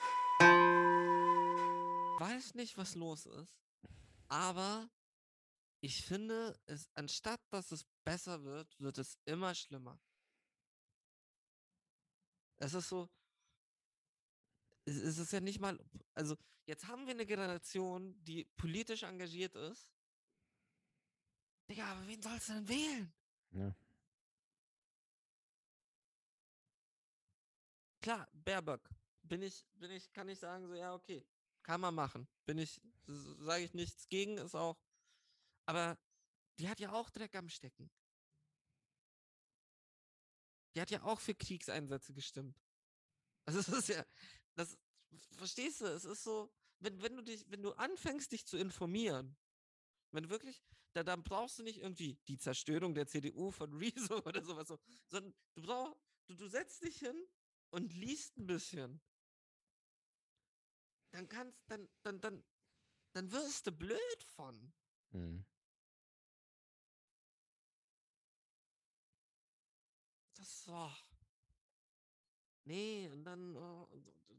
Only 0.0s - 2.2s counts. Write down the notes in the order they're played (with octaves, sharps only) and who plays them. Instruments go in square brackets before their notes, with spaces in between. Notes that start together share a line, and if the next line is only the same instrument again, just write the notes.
[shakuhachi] B5
[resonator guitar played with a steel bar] F3
[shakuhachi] B5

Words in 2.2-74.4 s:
weiß nicht, was los ist. Aber ich finde, es, anstatt dass es besser wird, wird es immer schlimmer. Es ist so, es ist ja nicht mal, also jetzt haben wir eine Generation, die politisch engagiert ist. Digga, aber wen sollst du denn wählen? Ja. Klar, Baerbock. Bin ich, bin ich, kann ich sagen, so, ja, okay, kann man machen. Bin ich, sage ich nichts gegen, ist auch. Aber die hat ja auch Dreck am Stecken. Die hat ja auch für Kriegseinsätze gestimmt. Also es ist ja, das, verstehst du, es ist so, wenn, wenn du dich, wenn du anfängst, dich zu informieren, wenn wirklich, da, dann brauchst du nicht irgendwie die Zerstörung der CDU von Rezo oder sowas, so, sondern du brauchst, du, du setzt dich hin und liest ein bisschen. Dann kannst, dann, dann, dann, dann wirst du blöd von. Mhm. Das so. Nee, und dann, oh,